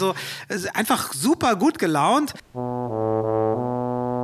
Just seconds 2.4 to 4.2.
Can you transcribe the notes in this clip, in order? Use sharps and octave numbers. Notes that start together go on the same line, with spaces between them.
B2
A2
A2
B2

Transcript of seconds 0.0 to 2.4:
so einfach super gut gelaunt Sound.